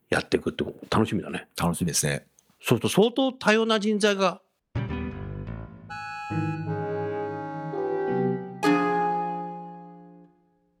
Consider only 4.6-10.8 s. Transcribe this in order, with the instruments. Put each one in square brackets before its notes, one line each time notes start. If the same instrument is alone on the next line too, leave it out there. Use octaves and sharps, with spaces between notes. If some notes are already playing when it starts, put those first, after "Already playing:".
[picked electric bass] A#2 C#3 F#3 G3
D#2 G3 A#3 B3
G1
A1
[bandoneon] G#5 E6 F#6
[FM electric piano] G#2 D#3 E3
[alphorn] G#3 [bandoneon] C#4 D#4
[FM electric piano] F4 B4 [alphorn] G4
[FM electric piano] C3 F#3 B3
[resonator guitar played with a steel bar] F3 D4 G#4 G#5